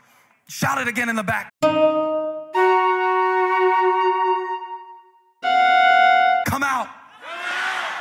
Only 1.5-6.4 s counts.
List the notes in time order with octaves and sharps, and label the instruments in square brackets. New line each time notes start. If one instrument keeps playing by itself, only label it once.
[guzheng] D#4
[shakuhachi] F#4 [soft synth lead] A#5
[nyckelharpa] F5 F#5